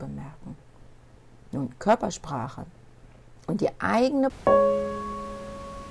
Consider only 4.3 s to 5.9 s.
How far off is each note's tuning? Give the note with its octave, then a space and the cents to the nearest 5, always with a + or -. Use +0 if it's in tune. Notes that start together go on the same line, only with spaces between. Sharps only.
G#3 +0 C#5 +0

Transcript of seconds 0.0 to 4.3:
bemerken. Nun, Körpersprache und die eigene